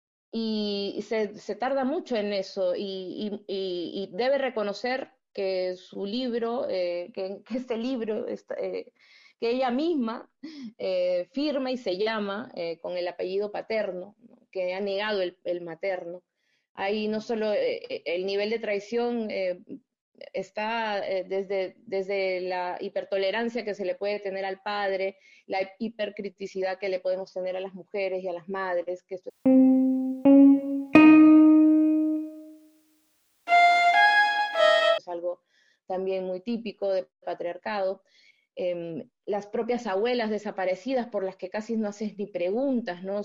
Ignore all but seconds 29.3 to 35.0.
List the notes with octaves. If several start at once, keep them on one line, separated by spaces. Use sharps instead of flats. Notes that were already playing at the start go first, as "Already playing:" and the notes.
C4
C#4
D#4
F5
G#5
D#5 E5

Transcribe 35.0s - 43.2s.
es algo también muy típico de patriarcado, em, las propias abuelas desaparecidas por las que casi no haces ni preguntas, ¿no?